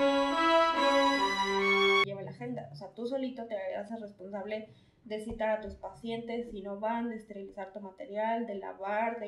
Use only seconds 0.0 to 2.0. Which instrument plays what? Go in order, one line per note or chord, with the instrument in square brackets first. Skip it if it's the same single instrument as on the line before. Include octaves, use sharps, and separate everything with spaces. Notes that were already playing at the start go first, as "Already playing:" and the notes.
Already playing: [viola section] C#4 C#5 [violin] B5
[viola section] E4 E5
[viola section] C#4 C#5 [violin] B5
[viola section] G3 G4
[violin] C#6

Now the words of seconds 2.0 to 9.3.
lleve la agenda, o sea, tú solito te haces responsable de citar a tus pacientes si no van, de esterilizar tu material, de lavar, de